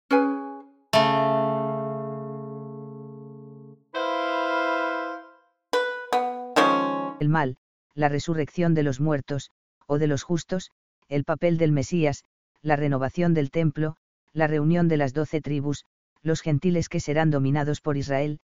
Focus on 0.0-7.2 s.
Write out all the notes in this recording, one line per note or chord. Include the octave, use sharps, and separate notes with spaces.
C#4 G#4 B4 G#5
C#3 A3
E4 B4 C5 E5 F5
B4
B3
D#3 F3 G#3 C#4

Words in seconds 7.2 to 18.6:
el mal, la resurrección de los muertos, o de los justos, el papel del Mesías, la renovación del templo, la reunión de las doce tribus, los gentiles que serán dominados por Israel,